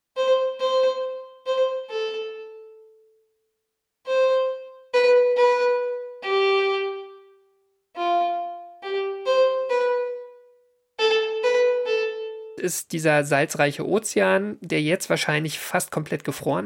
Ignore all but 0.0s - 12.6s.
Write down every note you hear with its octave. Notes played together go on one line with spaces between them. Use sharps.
C5
C5
C5
A4
C5
B4
B4
G4
F4
G4
C5
B4
A4
B4
A4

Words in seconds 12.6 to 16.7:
ist dieser salzreiche Ozean, der jetzt wahrscheinlich fast komplett gefroren